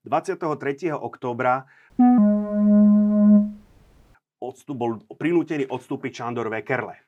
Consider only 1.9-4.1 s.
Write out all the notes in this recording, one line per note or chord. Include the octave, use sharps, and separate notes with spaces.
B3
G#3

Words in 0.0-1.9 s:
23. októbra